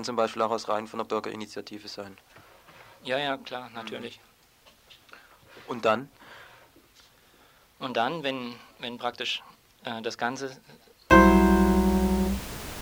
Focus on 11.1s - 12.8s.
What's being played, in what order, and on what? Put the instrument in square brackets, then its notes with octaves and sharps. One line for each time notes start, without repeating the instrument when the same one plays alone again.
[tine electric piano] B1 G3 [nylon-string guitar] F#3 E4 [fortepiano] C5